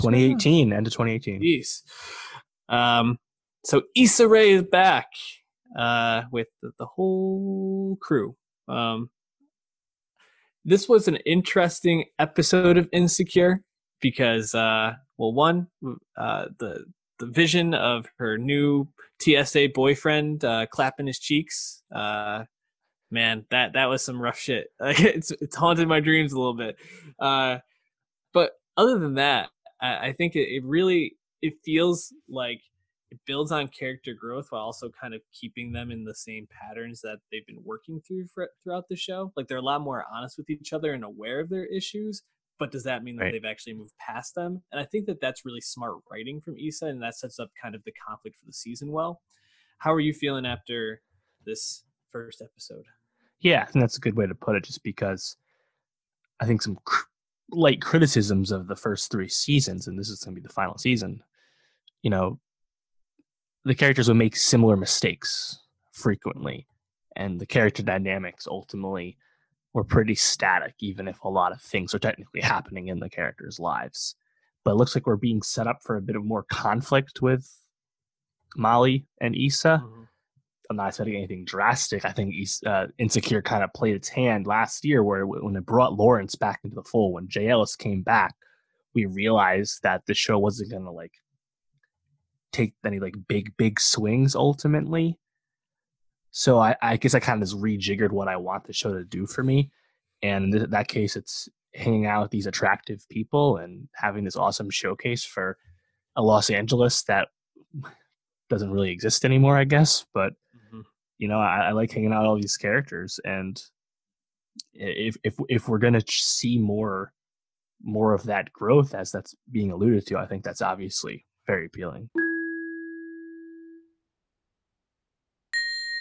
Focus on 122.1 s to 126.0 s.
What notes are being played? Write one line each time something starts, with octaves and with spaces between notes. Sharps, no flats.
E4 G#6
A#6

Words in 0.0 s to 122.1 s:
2018, end of 2018. Jeez. Um. So Issa Rae is back, uh, with the, the whole crew. Um. This was an interesting episode of Insecure because, uh, well, one, uh, the the vision of her new TSA boyfriend uh, clapping his cheeks. Uh, man, that that was some rough shit. it's it's haunted my dreams a little bit. Uh, but other than that, I, I think it, it, really it feels like it builds on character growth while also kind of keeping them in the same patterns that they've been working through for, throughout the show. Like they're a lot more honest with each other and aware of their issues, but does that mean that right. they've actually moved past them? And I think that that's really smart writing from Issa, and that sets up kind of the conflict for the season well. How are you feeling after this first episode? Yeah, I think that's a good way to put it. Just because I think some cr- light criticisms of the first three seasons, and this is going to be the final season. You know, the characters would make similar mistakes frequently, and the character dynamics ultimately were pretty static, even if a lot of things are technically happening in the characters' lives. But it looks like we're being set up for a bit of more conflict with Molly and Issa. Mm-hmm. I'm not expecting anything drastic. I think uh, Insecure kind of played its hand last year, where when it brought Lawrence back into the fold, when Jay Ellis came back, we realized that the show wasn't going to like take any like big big swings ultimately so I, I guess I kind of just rejiggered what I want the show to do for me. And in that case, it's hanging out with these attractive people and having this awesome showcase for a Los Angeles that doesn't really exist anymore, I guess. But mm-hmm. you know, I, I, like hanging out with all these characters, and if if if we're gonna see more more of that growth as that's being alluded to, I think that's obviously very appealing.